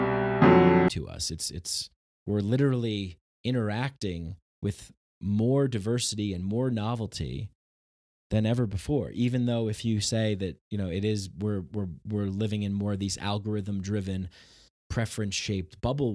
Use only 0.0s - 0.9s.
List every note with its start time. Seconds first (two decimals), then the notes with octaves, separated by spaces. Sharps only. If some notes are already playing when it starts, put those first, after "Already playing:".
Already playing: C2 B2 G3
0.42 F2 D3 F#3